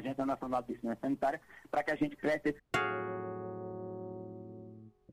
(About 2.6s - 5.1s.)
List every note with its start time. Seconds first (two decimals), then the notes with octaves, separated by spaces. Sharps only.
2.74 F2 A2 F#3 F#4 G#4 F5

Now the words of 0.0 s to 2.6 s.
Agência Nacional de Pesquisa Sanitária, para que a gente preste esse